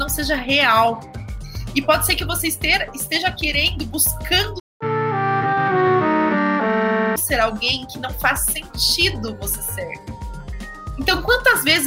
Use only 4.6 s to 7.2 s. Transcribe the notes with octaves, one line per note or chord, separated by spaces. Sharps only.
A#2 D3 A4
G4
C3 D#3 G4
C3 D#3
F#3
C3 D#3 F#4
A#2 D3
F#3 A3 D#4
G3 A#3 D4
G3 A3 A#3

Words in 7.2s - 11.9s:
ser alguém que não faz sentido você ser. Então, quantas vezes